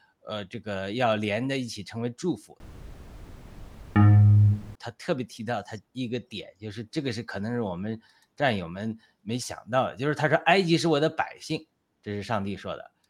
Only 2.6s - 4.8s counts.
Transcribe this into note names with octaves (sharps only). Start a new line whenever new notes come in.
G#2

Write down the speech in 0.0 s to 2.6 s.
呃，这个要连在一起成为祝福。